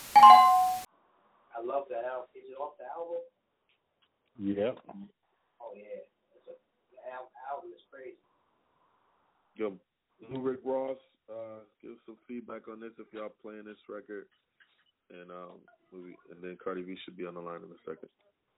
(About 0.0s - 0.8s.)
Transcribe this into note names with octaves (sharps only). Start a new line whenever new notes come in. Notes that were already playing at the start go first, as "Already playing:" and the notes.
G#5
C6
F#5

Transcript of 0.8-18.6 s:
I love that album. Is it off the album? Yeah. Oh yeah, it's a the al- album is crazy. Yo, Lou Rick Ross, uh, give us some feedback on this if y'all playing this record, and um, we, and then Cardi B should be on the line in a second.